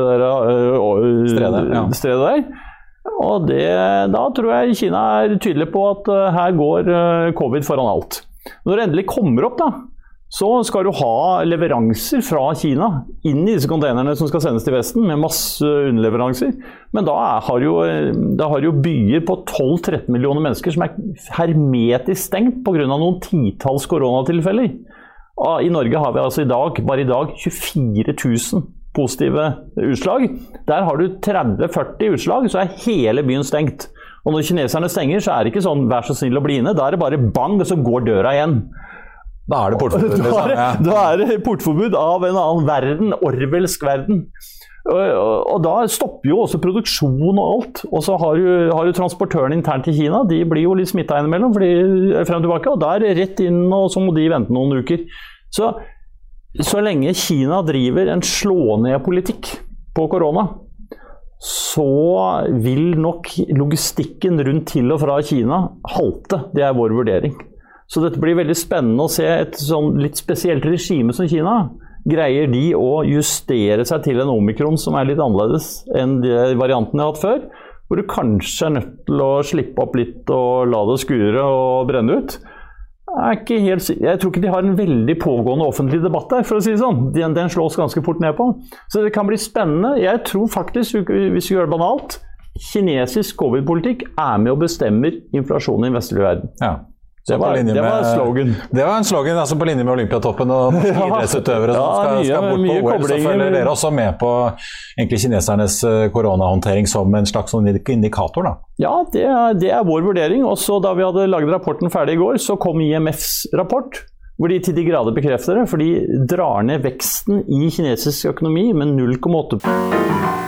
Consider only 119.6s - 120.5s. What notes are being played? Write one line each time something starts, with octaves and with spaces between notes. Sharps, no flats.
F#2 A#3 F#4 C#5 F#6
E3 G3 A3 F4 A4 D#5
G#1 G2 B5
A#1 F#4 C6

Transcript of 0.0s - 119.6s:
det der øh, Stredet, ja. stredet der. Og det, da tror jeg Kina er tydelig på at øh, her går covid foran alt. Når det endelig kommer opp, da, så skal du ha leveranser fra Kina inn i disse containerne som skal sendes til Vesten, med masse underleveranser. Men da har har, jo, jo byer på 12-13 millioner mennesker som er hermetisk stengt pga. noen titalls koronatilfeller. I Norge har vi altså i dag, bare i dag 24 000 positive utslag. Der har du 30-40 utslag, så er hele byen stengt. Og når kineserne stenger, så er det ikke sånn 'vær så snill å bli inne'. Da er det bare bang, og så går døra igjen. Da er det portforbud. Da Liksom. er, det, da er det portforbud av en annen verden, orwellsk verden. Og, og, og da stopper jo også produksjon og alt. Og så har du, har du transportørene internt i Kina, de blir jo litt smitta innimellom fordi, frem og tilbake, og da er det rett inn, og så må de vente noen uker. Så, så lenge Kina driver en slå-ned-politikk på korona, så vil nok logistikken rundt til og fra Kina halte. Det er vår vurdering. Så dette blir veldig spennende å se et sånn litt spesielt regime som Kina. Greier de å justere seg til en omikron som er litt annerledes enn de variantene de har hatt før? Hvor du kanskje er nødt til å slippe opp litt og la det skure og brenne ut? Jeg, helt, jeg, tror ikke de har en veldig pågående offentlig debatt der, for å si det sånn. Den, den slås ganske fort ned på. Så det kan bli spennende. Jeg tror faktisk, hvis vi gjør det banalt, kinesisk covid-politikk er med og bestemmer inflasjonen i den vestlige verden. Ja. Det var, det var med, slogan. Det var en slogan altså på linje med Olympiatoppen og idrettsutøvere som skal, mye- skal bort mye på OL. Så følger dere også med på egentlig kinesernes eh, koronahåndtering som en slags sånn indikator, da. Ja, det er, det er vår vurdering. Også da vi hadde laget rapporten ferdig i går, så kom IMFs rapport. Hvor de til de grader bekrefter det. For de drar ned veksten i kinesisk økonomi med 0,8